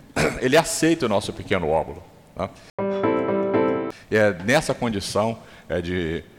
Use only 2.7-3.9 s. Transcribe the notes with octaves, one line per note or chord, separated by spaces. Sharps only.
G3
C4 E4 A4
G3
C4 E4 A4